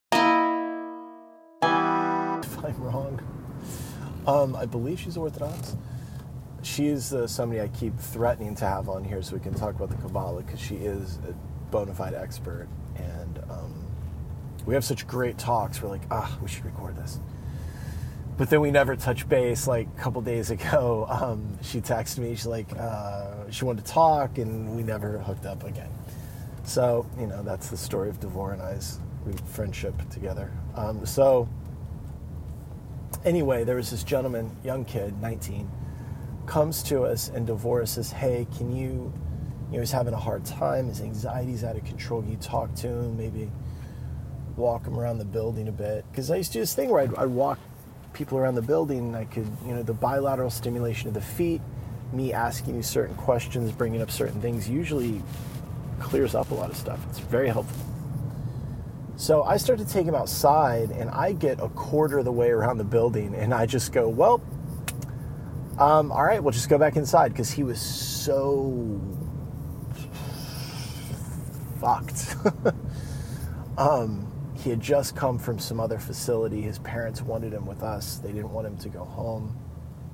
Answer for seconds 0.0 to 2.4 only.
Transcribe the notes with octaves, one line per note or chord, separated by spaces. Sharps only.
A#3 E4 D#5
E3 G3 B3 G#5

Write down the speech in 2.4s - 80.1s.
if I'm wrong. Um, I believe she's Orthodox. She is uh, somebody I keep threatening to have on here so we can talk about the Kabbalah because she is a bona fide expert. And um, we have such great talks. We're like, ah, we should record this but then we never touched base. Like a couple days ago, um, she texted me. She's like, uh, she wanted to talk, and we never hooked up again. So you know, that's the story of Devora and I's friendship together. Um, so anyway, there was this gentleman, young kid, 19, comes to us, and Devora says, "Hey, can you?" You know, he's having a hard time. His anxiety's out of control. Can you talk to him? Maybe walk him around the building a bit. Because I used to do this thing where I'd, I'd walk people around the building. I could, you know, the bilateral stimulation of the feet, me asking you certain questions, bringing up certain things, usually clears up a lot of stuff. It's very helpful. So I start to take him outside, and I get a quarter of the way around the building, and I just go, well, um, all right, we'll just go back inside because he was so fucked. um, he had just come from some other facility. His parents wanted him with us. They didn't want him to go home